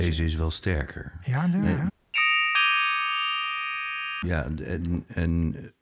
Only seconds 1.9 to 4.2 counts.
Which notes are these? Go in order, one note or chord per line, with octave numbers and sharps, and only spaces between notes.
D#6 A#6 C#7 D7 E7 F7
D6 G6 G#6 D#7 F7 G7